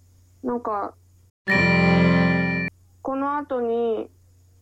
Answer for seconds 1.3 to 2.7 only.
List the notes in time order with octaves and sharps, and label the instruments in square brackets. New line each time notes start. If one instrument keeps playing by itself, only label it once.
[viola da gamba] F2 C3 G3 [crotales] A6 A#6 D7